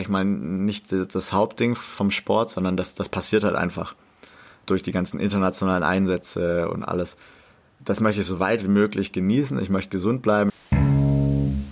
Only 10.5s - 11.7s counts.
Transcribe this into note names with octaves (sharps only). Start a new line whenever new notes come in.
C#2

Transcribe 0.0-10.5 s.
ich mal, nicht das Hauptding vom Sport, sondern das, das passiert halt einfach durch die ganzen internationalen Einsätze und alles. Das möchte ich so weit wie möglich genießen. Ich möchte gesund bleiben.